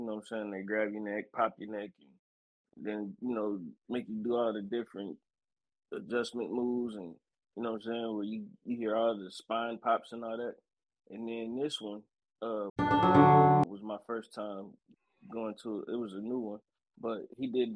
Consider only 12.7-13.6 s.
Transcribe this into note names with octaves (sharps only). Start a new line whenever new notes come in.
D4
D4
F#3
D3